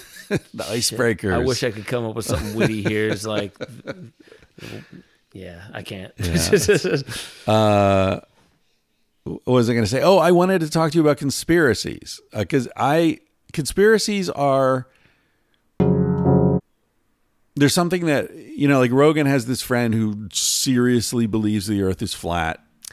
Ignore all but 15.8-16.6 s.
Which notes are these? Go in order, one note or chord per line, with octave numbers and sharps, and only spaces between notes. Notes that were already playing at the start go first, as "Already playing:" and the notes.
Already playing: F2 C#3 F#3
F2 C#3 F#3